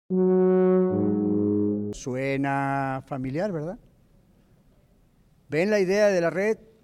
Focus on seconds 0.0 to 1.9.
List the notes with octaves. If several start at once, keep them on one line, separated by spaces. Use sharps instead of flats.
F#3
G#2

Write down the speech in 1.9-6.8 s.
Suena familiar, ¿verdad? ¿Ven la idea de la red